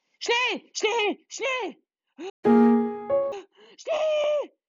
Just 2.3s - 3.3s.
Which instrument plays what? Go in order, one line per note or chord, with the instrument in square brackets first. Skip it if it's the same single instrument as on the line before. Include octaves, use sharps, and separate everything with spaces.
[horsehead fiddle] A#3 [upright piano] G#4
[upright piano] C#5